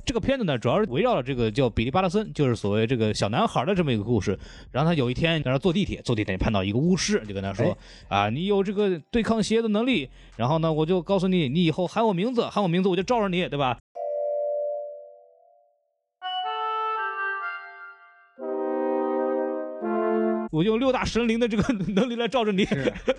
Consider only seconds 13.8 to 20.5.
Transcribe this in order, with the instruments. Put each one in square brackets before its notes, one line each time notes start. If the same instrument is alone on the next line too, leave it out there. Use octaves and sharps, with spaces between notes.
[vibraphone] B4 D5 E5 F5
[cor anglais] F#5
A4
G4
G4
F5
[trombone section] B3 D#4 G4 C5
A3 F4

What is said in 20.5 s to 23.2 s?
我用六大神灵的这个能力来罩着你。